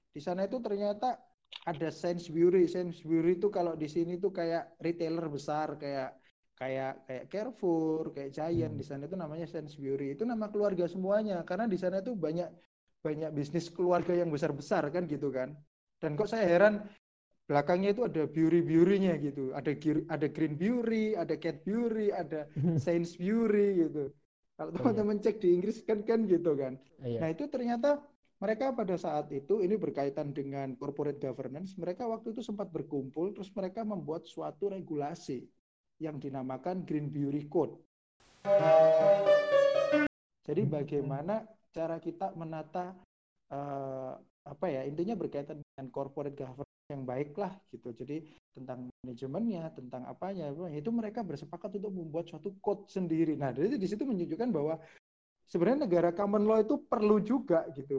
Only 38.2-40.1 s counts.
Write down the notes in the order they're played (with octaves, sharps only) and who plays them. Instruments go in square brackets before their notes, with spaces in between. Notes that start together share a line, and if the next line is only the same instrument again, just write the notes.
[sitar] G3
D#3
G3
D5
C#5
D#5
D4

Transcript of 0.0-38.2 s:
Di sana itu ternyata ada Sainsbury. Sainsbury itu kalau di sini tuh kayak retailer besar kayak kayak kayak Carrefour, kayak Giant. Hmm. Di sana itu namanya Sainsbury. Itu nama keluarga semuanya karena di sana itu banyak banyak bisnis keluarga yang besar-besar kan gitu kan. Dan kok saya heran belakangnya itu ada beauty-beauty-nya gitu. Ada ada Green Beauty, ada Cadbury, ada Sainsbury gitu. Kalau iya. teman-teman cek di Inggris kan kan gitu kan. Iya. Nah itu ternyata mereka pada saat itu ini berkaitan dengan corporate governance. Mereka waktu itu sempat berkumpul, terus mereka membuat suatu regulasi yang dinamakan Green Beauty Code.